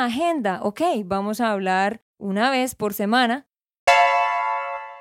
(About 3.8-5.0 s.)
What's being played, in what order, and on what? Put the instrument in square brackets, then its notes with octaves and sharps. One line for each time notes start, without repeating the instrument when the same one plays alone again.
[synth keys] C#5 F5 A5 B5 E6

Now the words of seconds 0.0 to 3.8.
agenda? Ok, vamos a hablar una vez por semana